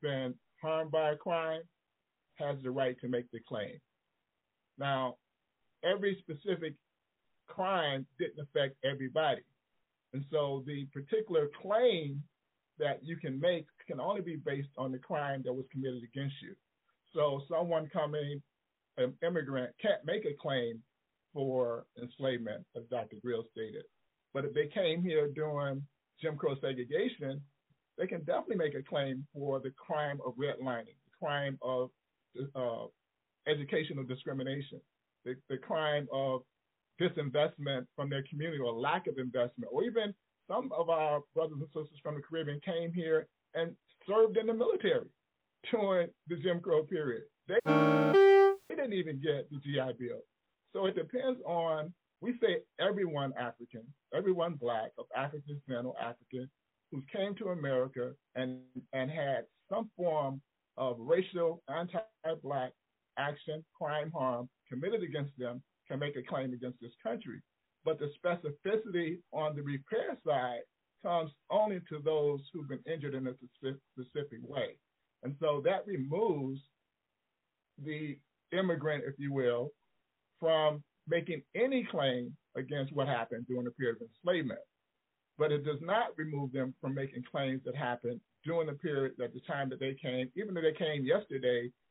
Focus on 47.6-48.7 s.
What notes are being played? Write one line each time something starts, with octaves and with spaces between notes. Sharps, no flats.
D#3 A3 C#4 D4 C#5
G4